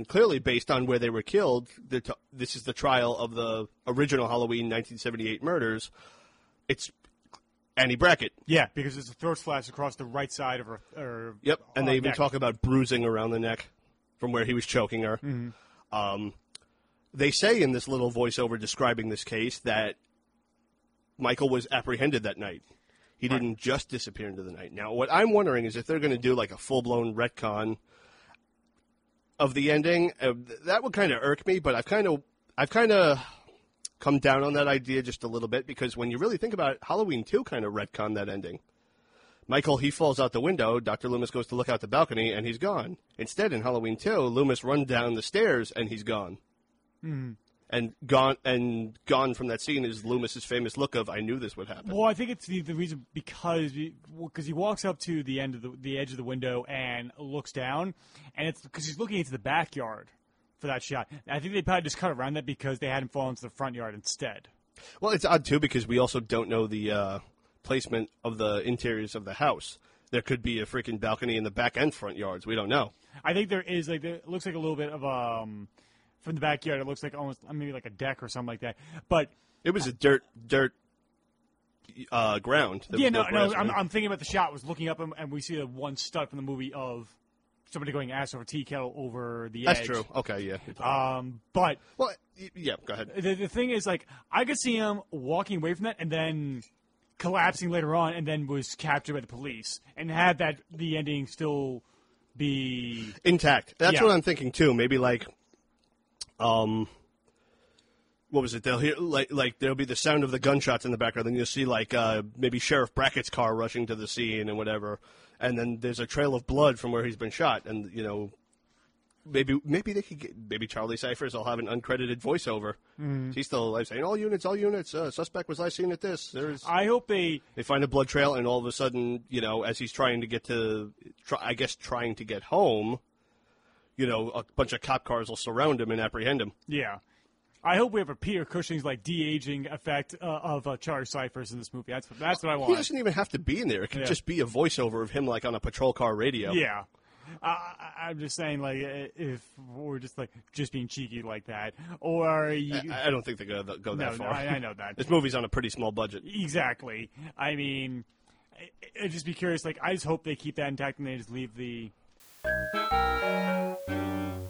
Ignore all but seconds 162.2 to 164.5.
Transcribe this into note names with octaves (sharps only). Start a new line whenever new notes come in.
B1 D#5 G6 G#6
G#3 A3 D#4 E4 E6
B1 E3 A#4 G5
F#3 D5 D#5 G#5
C#5
F#2 G3 D4